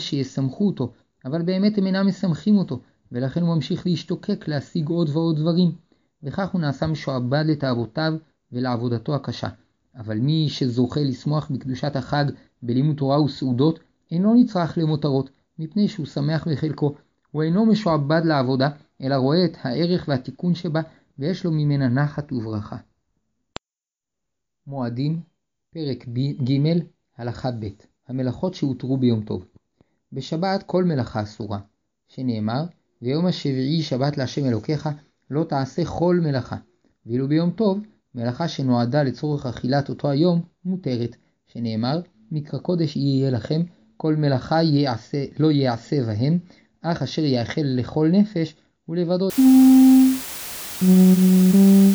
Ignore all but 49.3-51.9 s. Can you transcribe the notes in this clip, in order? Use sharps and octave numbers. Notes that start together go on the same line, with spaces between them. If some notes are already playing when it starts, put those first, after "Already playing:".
C4
F#3
F#3
G3